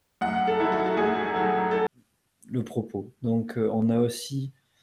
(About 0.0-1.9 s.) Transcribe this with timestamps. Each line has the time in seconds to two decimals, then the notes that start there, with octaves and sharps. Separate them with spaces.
0.21 F#2 F#5
0.47 A4
0.59 D#3 F#3 A3 E4
0.72 F#4
0.86 F#4
0.97 F#2 G#4
1.34 D#3 F#3 A3
1.71 A4